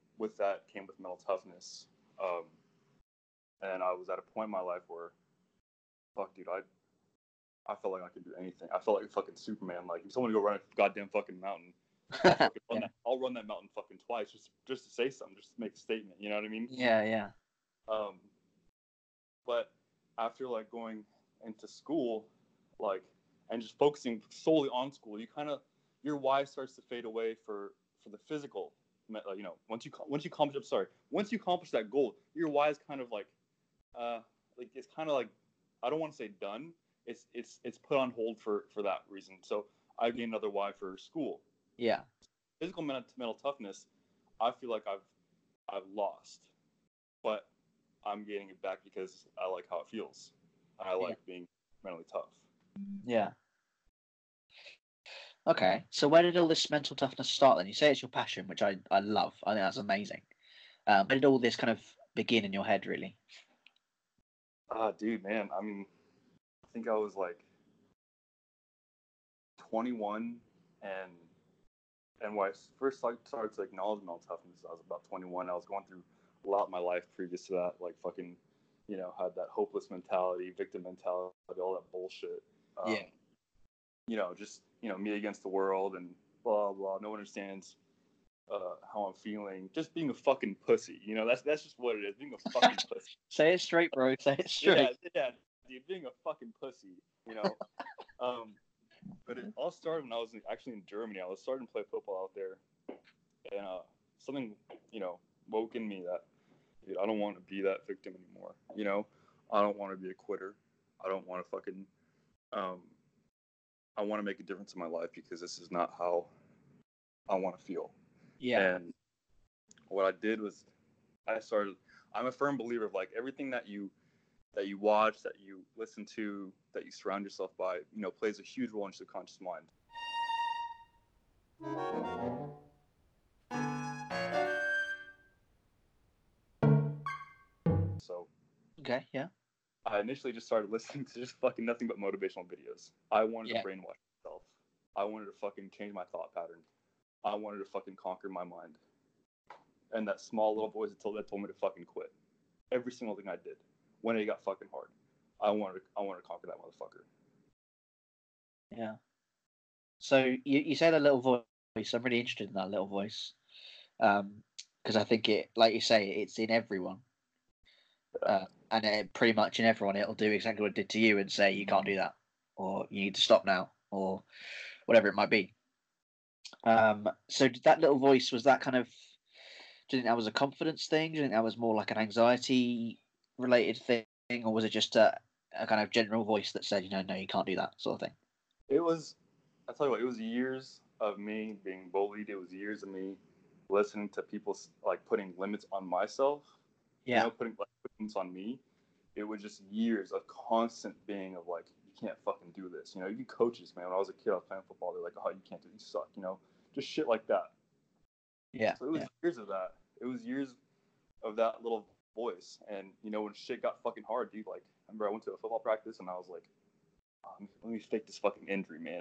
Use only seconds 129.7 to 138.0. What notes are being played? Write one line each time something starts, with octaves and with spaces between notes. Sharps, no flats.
A#5
C#3 D#4 E4
F#4 A#4 C#5 G5
F3 A3 B3 D#4 F4 A#4
F2 F#4 A#4 F5 A#5
F2 B2 G3 A#3 B3 C#4
D3
D3 B3 G#5
A#1 C#5
D4 F#4 D5 F5
G6
D3 A3 A#4
C#6 G6 C7
G2 D#3 E3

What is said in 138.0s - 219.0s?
So Okay. Yeah. I initially just started listening to just fucking nothing but motivational videos. I wanted Yeah. to brainwash myself. I wanted to fucking change my thought pattern. I wanted to fucking conquer my mind. And that small little voice that told that told me to fucking quit. Every single thing I did. When it got fucking hard. I wanted to, I wanted to conquer that motherfucker. Yeah. So you, you say that little voice. I'm really interested in that little voice, because I think it, like you say, it's in everyone, uh, and it, pretty much in everyone, it'll do exactly what it did to you and say you can't do that, or you need to stop now, or whatever it might be. Um, so did that little voice was that kind of? Do you think that was a confidence thing? Do you think that was more like an anxiety related thing, or was it just a, a kind of general voice that said, you know, no, you can't do that sort of thing? It was, I tell you what, it was years of me being bullied. It was years of me listening to people like putting limits on myself. You know, putting like limits on me. It was just years of constant being of like, you can't fucking do this. You know, even coaches, man. When I was a kid, I was playing football. They're like, oh, you can't do. this. You suck. You know, just shit like that. yeah, So it was yeah. years of that. It was years of that little voice. And you know, when shit got fucking hard, dude. Like, I remember I went to a football practice and I was like, Um, let me- let me fake this fucking injury, man.